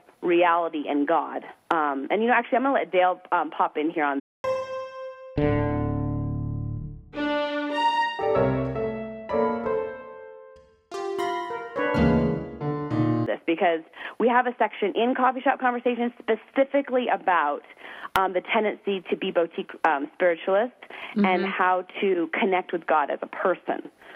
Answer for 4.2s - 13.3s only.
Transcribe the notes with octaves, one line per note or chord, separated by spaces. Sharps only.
C5
D1 D3
D4
A#5
G4 A4 D5
C2 A#4 C#5 E5 E6
A3 E5
A#3 A4 C#5 D5 B5
A4 C5
F4 G4
F4 B5 C6 A#6
A#4
D4 B4 C#5
D2 C#3 E3 G#3 A#3 F6
D3
A#2 D#4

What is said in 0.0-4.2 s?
reality and God. Um, and you know, actually, I'm going to let Dale um, pop in here on